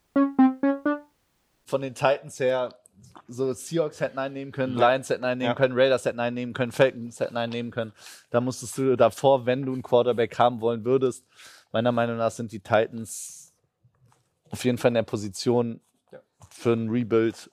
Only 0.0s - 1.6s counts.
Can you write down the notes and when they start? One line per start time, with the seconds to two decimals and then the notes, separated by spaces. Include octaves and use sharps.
0.16 C#4
0.39 C4
0.63 C#4
0.86 D4